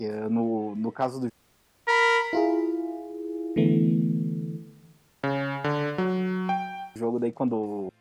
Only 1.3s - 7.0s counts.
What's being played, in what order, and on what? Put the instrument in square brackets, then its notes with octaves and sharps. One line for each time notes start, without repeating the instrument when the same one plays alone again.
[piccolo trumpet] A#4 [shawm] B5
[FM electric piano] E4 F4 G#4
D3 E3 A3 B3
[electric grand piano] C#3
D3
F#3
G5